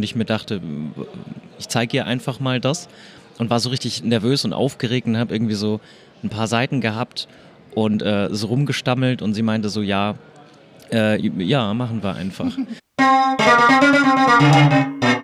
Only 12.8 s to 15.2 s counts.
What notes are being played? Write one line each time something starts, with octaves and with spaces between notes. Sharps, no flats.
C4
G#3
A#3
A#3
C4
C#4
C#4
C4
C4
A#3
C#3
D#3
C#3
C3
A#2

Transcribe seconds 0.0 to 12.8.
ich mir dachte, ich zeige ihr einfach mal das und war so richtig nervös und aufgeregt und habe irgendwie so ein paar Seiten gehabt und äh, so rumgestammelt und sie meinte so, ja, äh, ja, machen wir einfach.